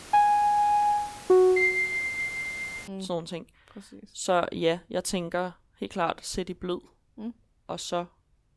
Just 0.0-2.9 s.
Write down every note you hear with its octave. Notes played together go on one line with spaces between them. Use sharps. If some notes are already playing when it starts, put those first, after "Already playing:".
G#5
F#4
C7